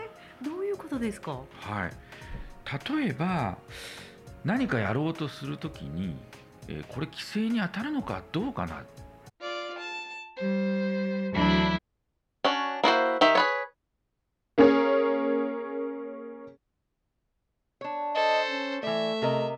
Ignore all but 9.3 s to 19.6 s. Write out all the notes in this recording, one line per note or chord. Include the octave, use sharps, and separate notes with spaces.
F4 D5
A5
G3 C5
D2 E3 F#3 D4 E4 B5
C#4 D4 F#4
A#3 E4 F#4 C5
D#3 G4 E5
G#4 B4 C#5
A#3 C#4 G#4 A#4 C#5
D4 C#5
A4 C5 D#5
C#4
E3 A3 D5 E5
C3 A#4 D#5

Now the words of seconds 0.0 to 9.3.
え。ー、どういうことですか？はい。例えば何かやろうとするときに、えーこれ規制に当たるのかどうかな。